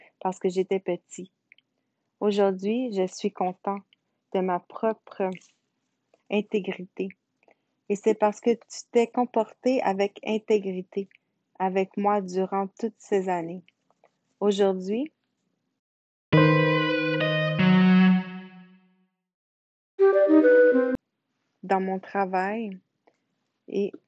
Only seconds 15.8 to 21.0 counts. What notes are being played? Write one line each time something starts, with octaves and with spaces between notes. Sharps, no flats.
D#3 B4 C5
D#5
F#3
G4
D5
D#4
B4
C4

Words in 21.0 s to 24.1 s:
dans mon travail et